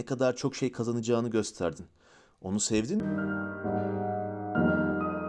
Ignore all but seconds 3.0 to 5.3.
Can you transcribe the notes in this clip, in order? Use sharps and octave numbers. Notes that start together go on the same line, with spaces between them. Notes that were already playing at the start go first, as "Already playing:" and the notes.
Already playing: G2 D#3 G3 G6
F6
G#2 G3
F2 D#3 G3 F6
D#6